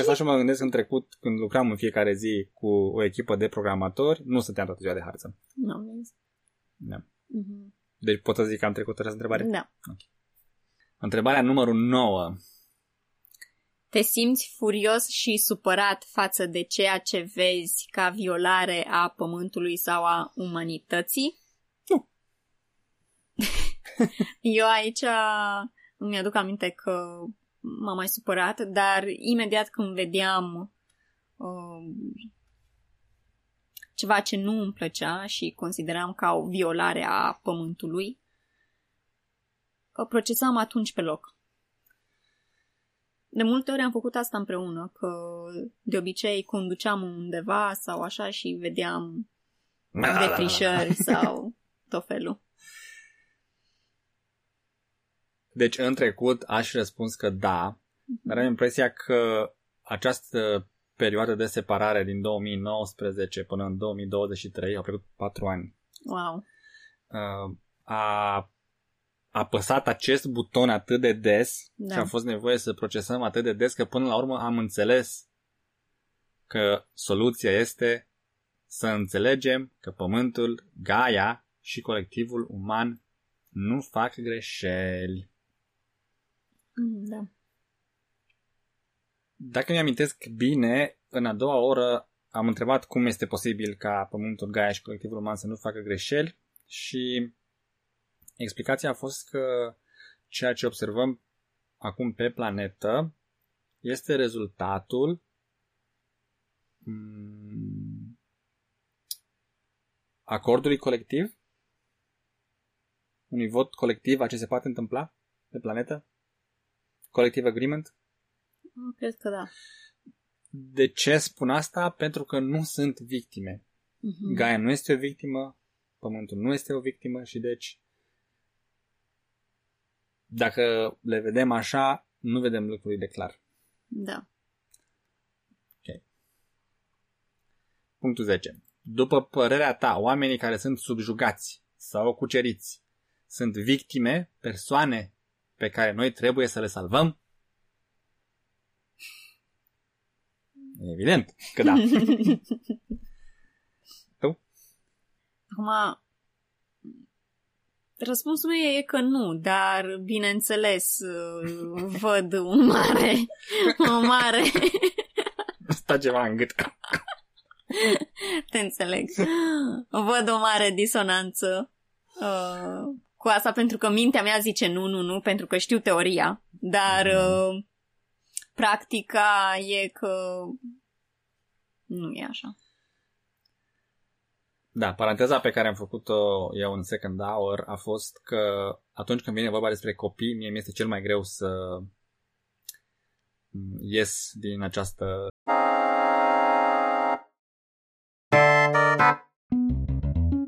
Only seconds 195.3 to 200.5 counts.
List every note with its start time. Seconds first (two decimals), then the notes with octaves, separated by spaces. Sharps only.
195.48 C4 C#4 D#4 G#4 F5 A#5
198.32 D3 E5 A5 C6
198.74 A#4 D5 D#5
198.99 B3 A4 B4 C5
199.52 B3
199.69 C2
199.88 C2
200.03 C#2
200.15 E2
200.32 C#4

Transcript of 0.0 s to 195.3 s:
stau și mă gândesc în trecut, când lucram în fiecare zi cu o echipă de programatori, nu stăteam toată ziua de harță. Nu, vezi. Da. Mhm. Deci pot să zic că am trecut această întrebare? Da. Întrebarea numărul 9. Te simți furios și supărat față de ceea ce vezi ca violare a pământului sau a umanității? Nu. Eu aici îmi aduc aminte că m-am mai supărat, dar imediat când vedeam uh, ceva ce nu îmi plăcea și consideram ca o violare a pământului, uh, procesam atunci pe loc. De multe ori am făcut asta împreună, că de obicei conduceam undeva sau așa și vedeam defrișări sau tot felul. Deci în trecut aș răspuns că da, dar am impresia că această perioadă de separare din 2019 până în 2023, au trecut 4 ani, Wow. uh, a apăsat acest buton atât de des Da. și a fost nevoie să procesăm atât de des că până la urmă am înțeles că soluția este să înțelegem că Pământul, Gaia și colectivul uman nu fac greșeli. Mm, Da. Dacă mi-amintesc bine, în a doua oră am întrebat cum este posibil ca Pământul, Gaia și colectivul uman să nu facă greșeli și explicația a fost că ceea ce observăm acum pe planetă este rezultatul mm, acordului colectiv, unui vot colectiv a ce se poate întâmpla pe planetă, collective agreement, Ah, Cred că da. De ce spun asta? Pentru că nu sunt victime. Mhm. Gaia nu este o victimă, Pământul nu este o victimă și deci dacă le vedem așa, nu vedem lucrurile de clar. Da. Punctul 10. După părerea ta, oamenii care sunt subjugați sau cuceriți sunt victime, persoane pe care noi trebuie să le salvăm? Evident că da. tu? Acum, răspunsul meu e că nu, dar bineînțeles uh, văd un mare, un mare, Sta ceva în gât. te înțeleg, văd o mare disonanță uh, cu asta pentru că mintea mea zice nu, nu, nu, pentru că știu teoria, dar uh, practica e că nu e așa. Da, paranteza pe care am făcut-o eu în second hour a fost că atunci când vine vorba despre copii, mie mi-este cel mai greu să mm, ies din această